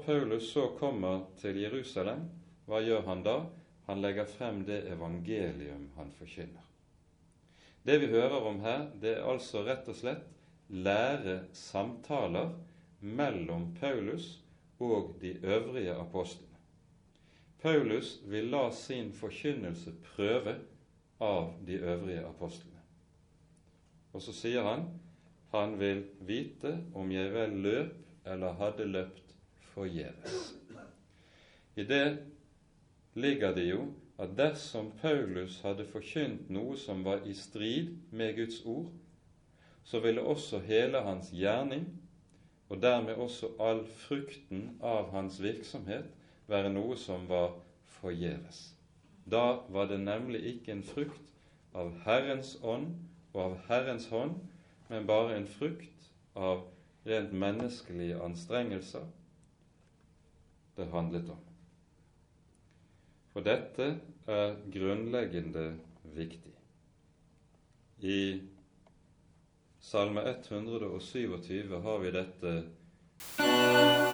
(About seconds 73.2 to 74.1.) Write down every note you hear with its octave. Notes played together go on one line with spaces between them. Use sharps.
B2 D4 F#6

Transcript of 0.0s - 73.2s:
Paulus så kommer til Jerusalem, hva gjør han da? Han legger frem det evangelium han forkynner. Det vi hører om her, det er altså rett og slett lære samtaler mellom Paulus og de øvrige apostlene. Paulus vil la sin forkynnelse prøve av de øvrige apostlene. Og så sier han han vil vite om jeg vel løp eller hadde løpt forgjeves. I det ligger det jo at dersom Paulus hadde forkynt noe som var i strid med Guds ord, så ville også hele hans gjerning, og dermed også all frukten av hans virksomhet, være noe som var forgjeves. Da var det nemlig ikke en frukt av Herrens ånd og av Herrens hånd, men bare en frukt av rent menneskelige anstrengelser det handlet om. For dette er grunnleggende viktig. I Salme 127 har vi dette